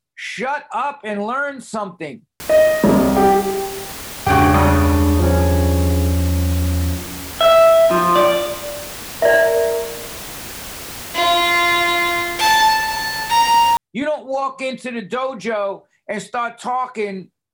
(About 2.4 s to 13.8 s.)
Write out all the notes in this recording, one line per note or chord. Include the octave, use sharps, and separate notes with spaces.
D#5
C2
G4
E2 G2 C#3 G#3 F#4 G4 G5
C#2 G3 D4 D#6
F3 C#4
E5
F3
D5
A#4 D5 E5
F4
A5
A5
A#5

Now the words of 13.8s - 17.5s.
You don't walk into the dojo and start talking